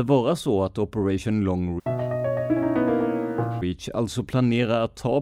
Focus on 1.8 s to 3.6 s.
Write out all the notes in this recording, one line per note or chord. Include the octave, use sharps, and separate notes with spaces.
B2 E5
D#5
D#5
C#5
D#5
E4
C#4
D#4
B3
A#3
A#3
A#2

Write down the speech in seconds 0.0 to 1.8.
vara så att Operation Long